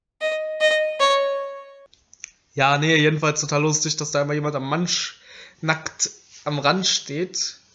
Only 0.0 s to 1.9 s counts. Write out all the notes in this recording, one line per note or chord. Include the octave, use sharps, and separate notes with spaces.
D#5
D#5
C#5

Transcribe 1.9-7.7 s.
ja, nee, jedenfalls total lustig, dass da immer jemand am Mansch nackt am Rand steht.